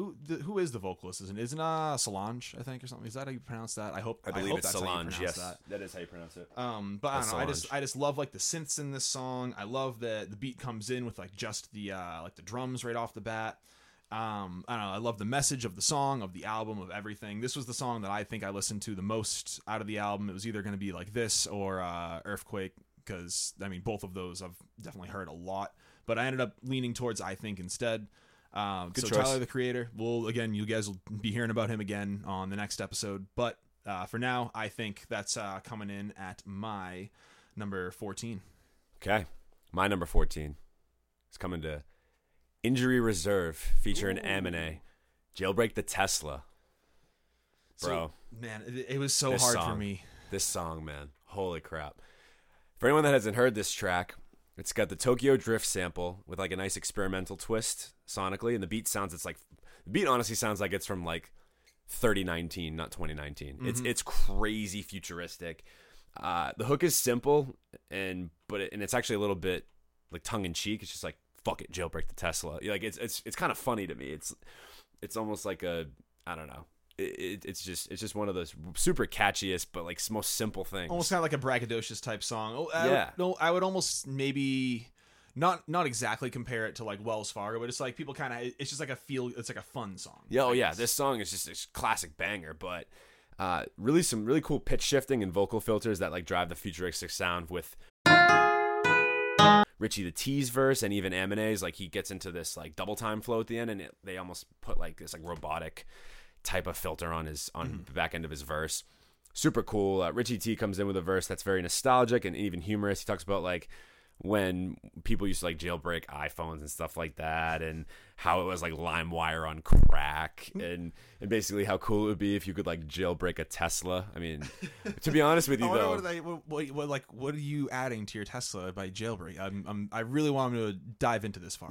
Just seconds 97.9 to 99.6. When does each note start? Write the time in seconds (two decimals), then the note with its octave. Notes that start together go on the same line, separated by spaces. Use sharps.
98.06 F4
98.29 G#4
98.84 B4
99.39 G#3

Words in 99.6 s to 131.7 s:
Richie the T's verse and even Amine's like he gets into this like double time flow at the end and it, they almost put like this like robotic type of filter on his on the back end of his verse. Super cool. Uh, Richie T comes in with a verse that's very nostalgic and even humorous. He talks about like when people used to like jailbreak iPhones and stuff like that, and how it was like LimeWire on crack, and and basically how cool it would be if you could like jailbreak a Tesla. I mean, to be honest with you though, what, they, what, what, like, what are you adding to your Tesla by jailbreak? I'm, I'm, I really want to dive into this far.